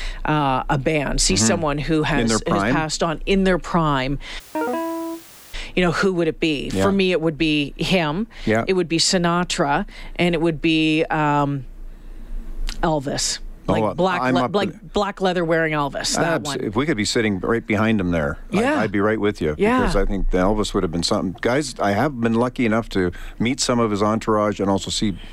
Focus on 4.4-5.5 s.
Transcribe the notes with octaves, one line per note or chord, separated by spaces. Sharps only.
D#4
A#4
B3
E4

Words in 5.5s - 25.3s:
you know, who would it be? Yeah. For me, it would be him. Yeah. It would be Sinatra, and it would be um, Elvis. Like uh, black, le- like black leather wearing Elvis. That Abs- one. If we could be sitting right behind him there, Yeah. I, I'd be right with you. Yeah. Because I think the Elvis would have been something. Guys, I have been lucky enough to meet some of his entourage and also see